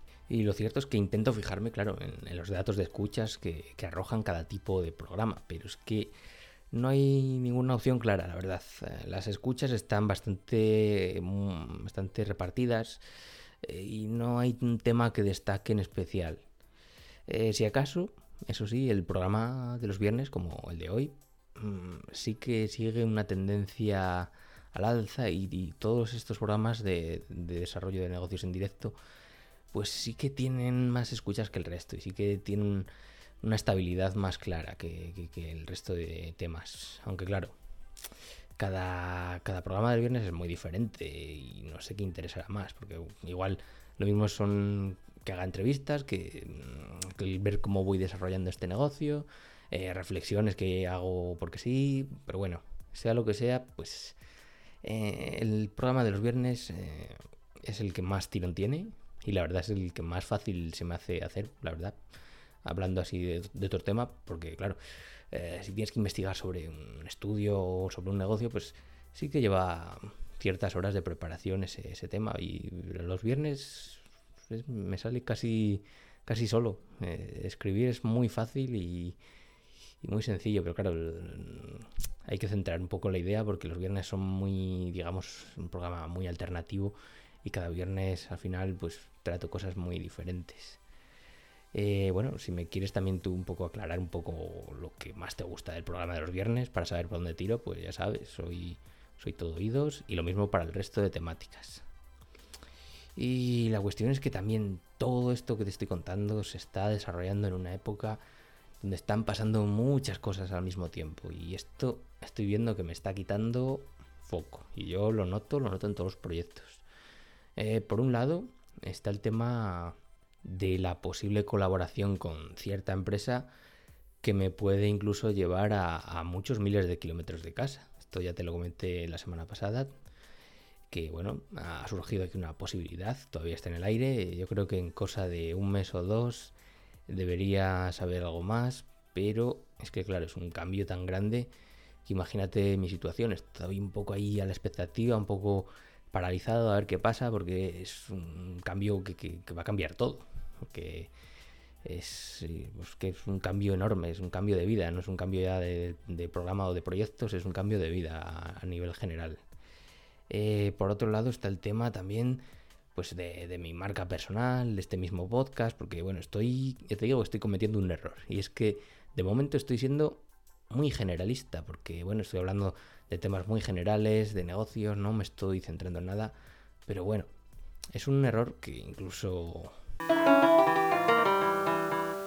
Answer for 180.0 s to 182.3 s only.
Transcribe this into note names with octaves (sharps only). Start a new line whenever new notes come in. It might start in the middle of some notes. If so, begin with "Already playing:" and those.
Already playing: E3
E4
G#2
C#4
E3 E4
G4
E3
G4
G#2 F4
A#3
G#2
G3
E3
E3
E3